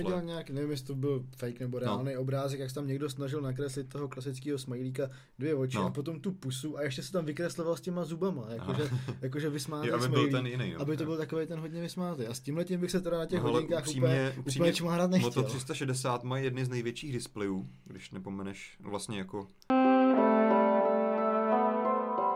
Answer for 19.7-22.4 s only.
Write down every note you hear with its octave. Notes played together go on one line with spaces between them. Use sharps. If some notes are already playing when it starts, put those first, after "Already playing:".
Already playing: C4
G4
G3 A3
G3
A3 E5
E5
B3
C5
G3